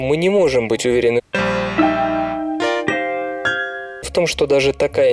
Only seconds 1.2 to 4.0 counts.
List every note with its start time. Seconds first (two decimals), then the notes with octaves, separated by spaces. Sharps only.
1.35 A#1 G3 C5
1.78 D#4 E5 G5 E6
2.60 F4 A#4 D5
2.88 G4 C5 F5 A#6
3.45 F6 G6 G#6